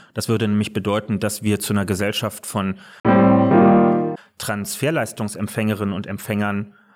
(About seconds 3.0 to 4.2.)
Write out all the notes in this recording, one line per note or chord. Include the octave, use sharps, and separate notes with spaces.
A2 G3 C4
D#3 G3 A#3 F4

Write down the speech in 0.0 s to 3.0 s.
Das würde nämlich bedeuten, dass wir zu einer Gesellschaft von